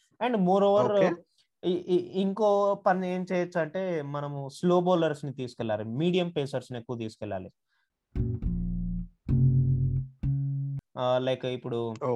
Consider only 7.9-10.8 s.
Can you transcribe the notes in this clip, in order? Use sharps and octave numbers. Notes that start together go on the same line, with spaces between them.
F#2 A#2
D#1 F3
F#1 C3
C#3